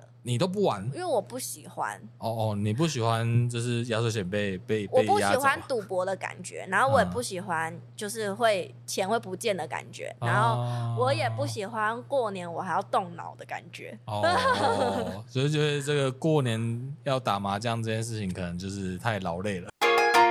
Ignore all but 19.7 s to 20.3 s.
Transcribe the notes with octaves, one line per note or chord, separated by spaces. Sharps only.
A#3 F4 G#4 C#5
G#5
A#3 F4 A#5